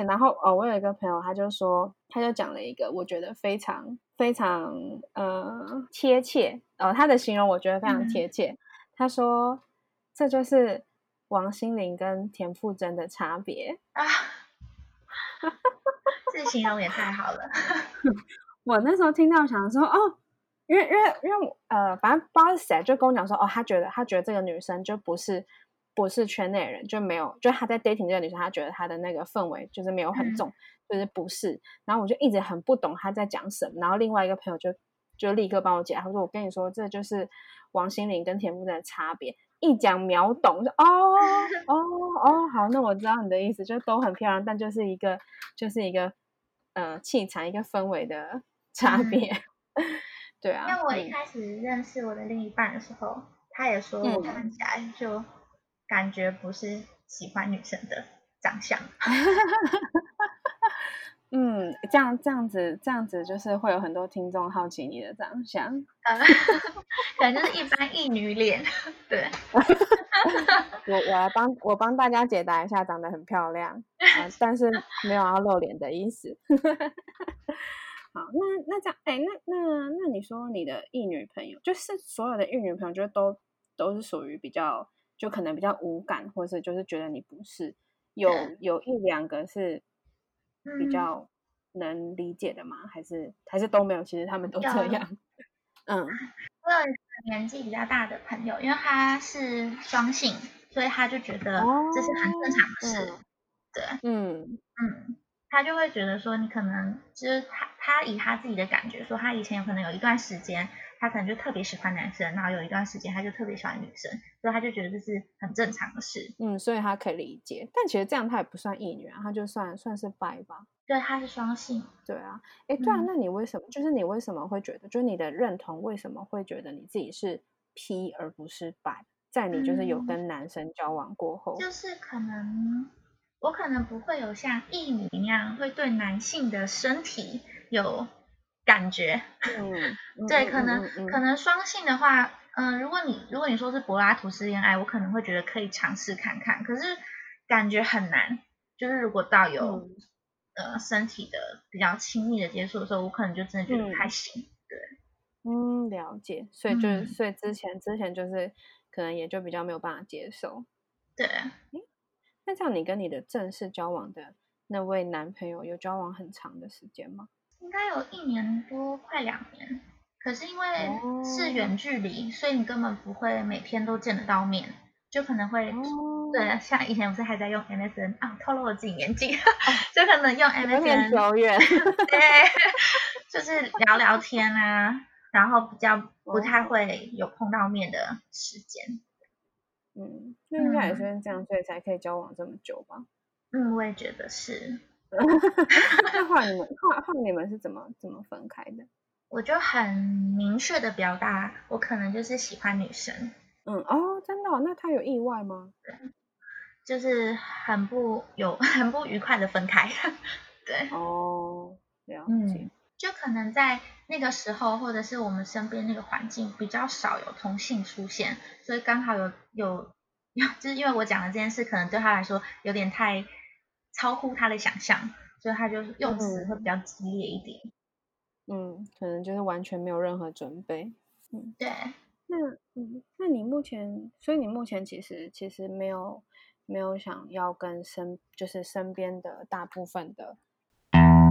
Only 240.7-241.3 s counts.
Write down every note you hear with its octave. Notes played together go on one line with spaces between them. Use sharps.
E2